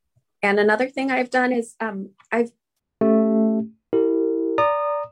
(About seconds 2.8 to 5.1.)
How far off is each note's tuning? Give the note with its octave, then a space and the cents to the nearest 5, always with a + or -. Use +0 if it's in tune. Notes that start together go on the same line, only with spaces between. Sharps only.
A3 +0 C#4 +0 G4 +0
E4 +0 G4 -10 A#4 -30
D5 -10 A#5 -10 D#6 -25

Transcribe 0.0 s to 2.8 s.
And another thing I've done is um, I've